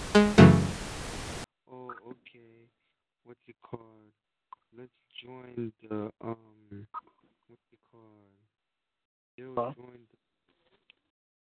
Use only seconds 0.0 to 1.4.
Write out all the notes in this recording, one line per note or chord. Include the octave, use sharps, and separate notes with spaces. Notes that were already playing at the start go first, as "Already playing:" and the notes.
G#3
F#2 C#3 E3 F#3 A3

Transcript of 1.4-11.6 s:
oh, okay, what's it called? Let's join the um, what's it called? They'll Huh? join the.